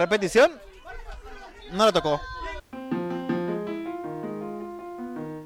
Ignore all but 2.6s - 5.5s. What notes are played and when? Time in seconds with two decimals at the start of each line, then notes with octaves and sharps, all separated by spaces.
2.73 C4
2.91 F3
3.10 C4
3.29 F3
3.48 G#3
3.67 E4
3.86 F4
4.04 D#3
4.23 G#3
4.41 F4
4.60 F4
4.79 F4
4.98 B3
5.16 D#3